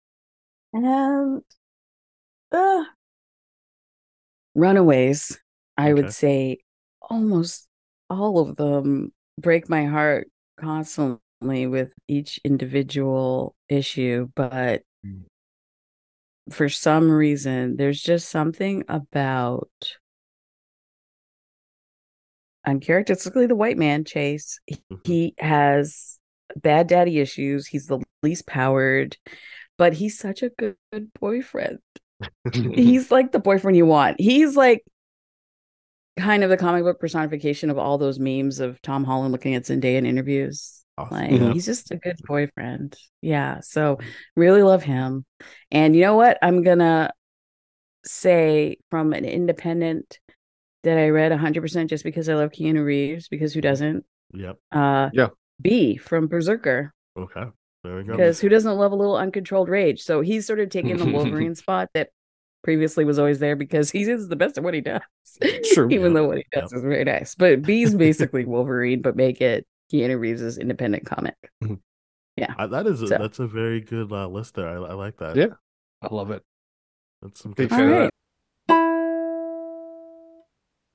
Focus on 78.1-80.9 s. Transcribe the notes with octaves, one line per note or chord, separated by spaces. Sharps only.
E4 B5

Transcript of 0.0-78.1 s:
And uh Runaways, I Okay. would say almost all of them break my heart constantly with each individual issue, but Mm. for some reason there's just something about uncharacteristically the white man chase. Mhm. he has bad daddy issues. He's the least powered but he's such a good, good boyfriend. He's like the boyfriend you want. He's like kind of the comic book personification of all those memes of tom holland looking at zendaya in interviews Awesome. like Yeah. he's just a good boyfriend yeah so really love him and you know what i'm gonna say from an independent that i read 100% just because i love keanu reeves because who doesn't Yep. uh Yeah. b from BRZRKR Okay. There we go. because who doesn't love a little uncontrolled rage? So he's sort of taking the Wolverine spot that previously was always there because he is the best at what he does. True. Even Yep. though what he does is very nice. But B's basically Wolverine, but make it Keanu Reeves' independent comic. I, that is a, So- that's a very good uh, list there. I, I like that. Yeah. I love it. That's some Big good fan of right.